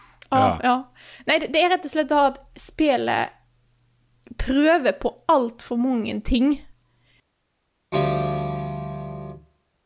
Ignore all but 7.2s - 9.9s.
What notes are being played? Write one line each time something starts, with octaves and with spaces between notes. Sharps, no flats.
D2 F3 G3 G4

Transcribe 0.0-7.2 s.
Ja. ja. Nei, det, det er rett og slett da at spillet prøver på altfor mange ting